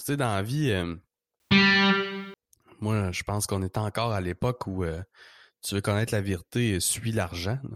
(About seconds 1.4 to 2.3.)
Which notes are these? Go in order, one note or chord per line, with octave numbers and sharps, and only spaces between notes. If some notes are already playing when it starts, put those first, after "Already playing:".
G3